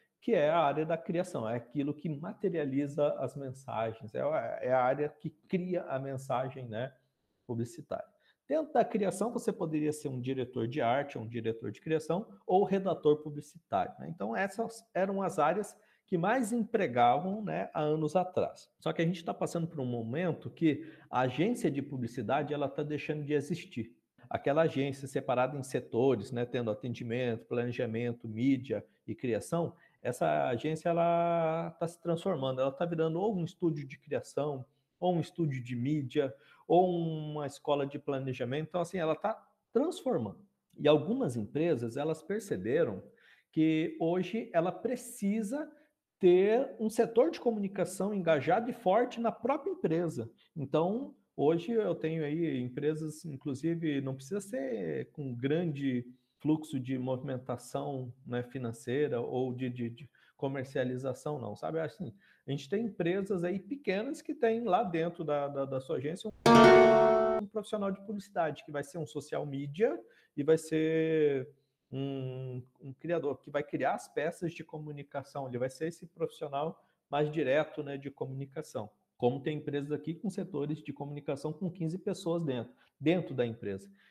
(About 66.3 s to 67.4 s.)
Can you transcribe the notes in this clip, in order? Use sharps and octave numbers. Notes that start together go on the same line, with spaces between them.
A#3
A3
F#4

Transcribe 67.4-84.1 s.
um profissional de publicidade, que vai ser um social media e vai ser um, um criador, que vai criar as peças de comunicação, ele vai ser esse profissional mais direto né, de comunicação. Como tem empresas aqui com setores de comunicação com 15 pessoas dentro, dentro da empresa.